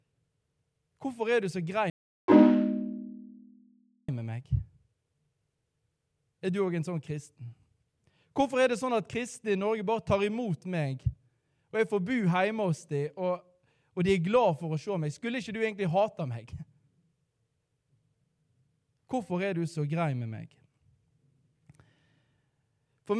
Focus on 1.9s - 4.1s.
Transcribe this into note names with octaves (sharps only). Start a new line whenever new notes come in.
G#3 B3 D4 D#4 F#4